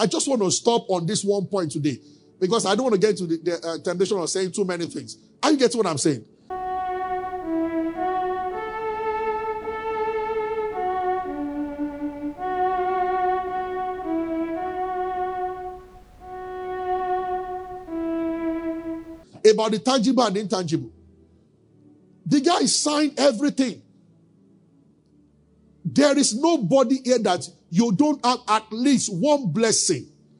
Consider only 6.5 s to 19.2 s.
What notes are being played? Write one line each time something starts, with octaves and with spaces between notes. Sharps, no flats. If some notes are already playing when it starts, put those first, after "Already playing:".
Already playing: F#4
E4
F#4
A4
A4
F#4
D4
F#4
F#4
E4
F#4
F#4
E4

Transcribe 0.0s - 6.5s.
I just want to stop on this one point today. Because I don't want to get into the, the uh, temptation of saying too many things. Are you getting what I'm saying?